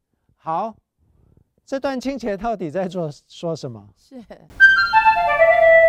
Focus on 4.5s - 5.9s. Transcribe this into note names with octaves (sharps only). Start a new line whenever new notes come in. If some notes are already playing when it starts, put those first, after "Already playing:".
G6
F6
A5
A5
F5
D5
E5
F5
E5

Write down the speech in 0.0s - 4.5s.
好。这段经节到底在做说什么？是。